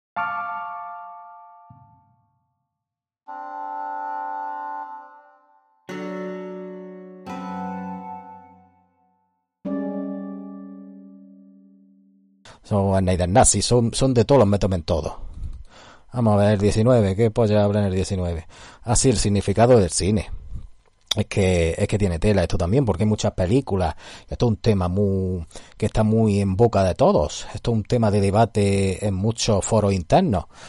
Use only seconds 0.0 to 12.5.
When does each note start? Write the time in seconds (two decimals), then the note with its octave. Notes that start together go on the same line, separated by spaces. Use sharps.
0.16 F5 A5 C#6 D6 F6
3.28 C4 D4
5.89 F#3 D4 A4
7.26 F#2 C4 B4 F#5 A5
9.65 G3 G#3 C#4 D5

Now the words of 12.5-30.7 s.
son nazis, son, son de todos me tomen todos. Vamos a ver el 19, ¿qué polla habla en el 19? Así el significado del cine es que es que tiene tela esto también porque hay muchas películas esto es un tema muy que está muy en boca de todos esto es un tema de debate en muchos foros internos